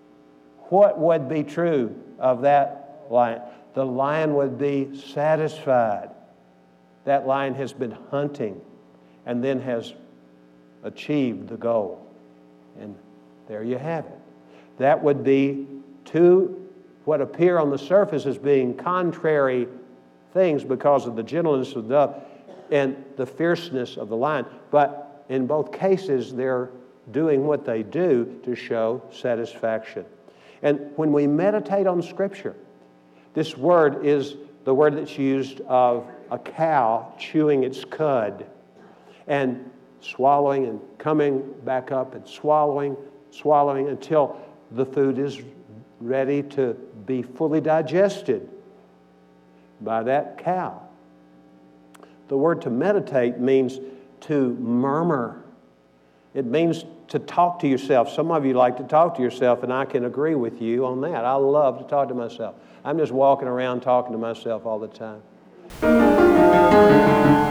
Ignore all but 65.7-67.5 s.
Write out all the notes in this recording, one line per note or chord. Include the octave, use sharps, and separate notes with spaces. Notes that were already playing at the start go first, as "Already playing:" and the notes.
A#3 D#4
G#3 D4
F4 G4
F3 D#4
F3
G#3
D3
D3
D3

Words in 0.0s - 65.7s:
What would be true of that lion? The lion would be satisfied. That lion has been hunting and then has achieved the goal. And there you have it. That would be two what appear on the surface as being contrary things because of the gentleness of the dove and the fierceness of the lion. But in both cases, they're doing what they do to show satisfaction. And when we meditate on Scripture, this word is the word that's used of a cow chewing its cud and swallowing and coming back up and swallowing, swallowing until the food is ready to be fully digested by that cow. The word to meditate means to murmur. It means to talk to yourself. Some of you like to talk to yourself, and I can agree with you on that. I love to talk to myself. I'm just walking around talking to myself all the time.